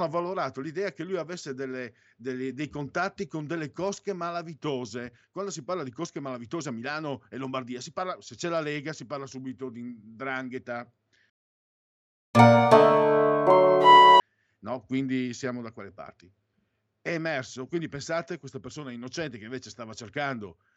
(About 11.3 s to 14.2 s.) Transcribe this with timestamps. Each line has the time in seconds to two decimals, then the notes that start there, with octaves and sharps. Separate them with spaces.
12.35 A#2 A#4 D5 F#5
12.71 D3 A3 D#5 E5
13.47 F#3 C6
13.83 B5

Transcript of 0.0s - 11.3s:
avvalorato l'idea che lui avesse delle, delle, dei contatti con delle cosche malavitose. Quando si parla di cosche malavitose a Milano e Lombardia, parla, se c'è la Lega si parla subito di drangheta,